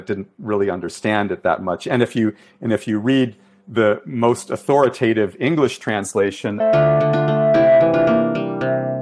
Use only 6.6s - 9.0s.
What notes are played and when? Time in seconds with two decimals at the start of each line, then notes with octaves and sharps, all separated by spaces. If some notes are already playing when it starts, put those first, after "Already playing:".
Already playing: A3 A4 C5
6.73 D3 D4 F4
7.00 D3
7.13 D4 F4
7.28 A3
7.54 C3 E4 G4
7.81 E3
7.94 D4 F4
8.07 A#3
8.35 G3
8.61 C3